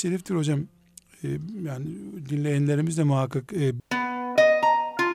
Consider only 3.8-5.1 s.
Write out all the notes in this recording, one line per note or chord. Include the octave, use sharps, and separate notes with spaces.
B3
D#5
A#5
F4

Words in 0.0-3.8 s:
şeriftir hocam. Ee, yani dinleyenlerimiz de muhakkak e,